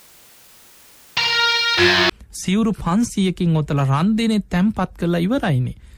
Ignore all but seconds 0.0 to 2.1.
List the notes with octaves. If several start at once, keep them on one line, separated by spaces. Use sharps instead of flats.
A#4 A#5
F#2 F4